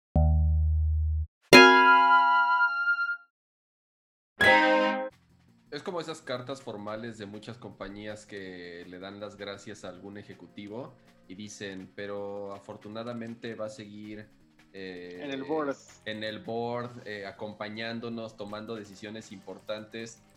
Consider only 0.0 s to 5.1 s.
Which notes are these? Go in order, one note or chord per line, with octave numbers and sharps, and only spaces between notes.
D#2
C4 F#4 A#4 F5 G#5 B5 F6
G#3 C4 D#4 G#6 B6